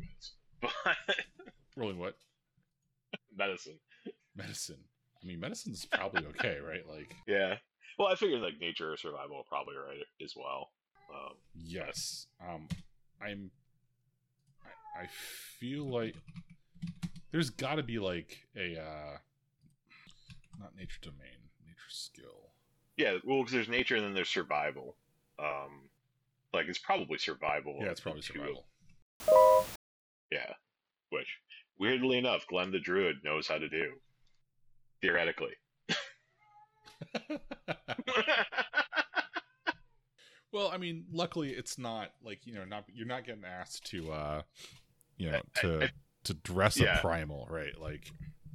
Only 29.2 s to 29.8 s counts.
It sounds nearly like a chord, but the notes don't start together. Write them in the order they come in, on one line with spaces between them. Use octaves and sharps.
D#5 C5 B5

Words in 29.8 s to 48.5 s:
Yeah, which weirdly enough, Glenn the Druid knows how to do. Theoretically. well, I mean, luckily it's not like you know, not you're not getting asked to, uh you know, to I- to dress Yeah. a primal, right? Like,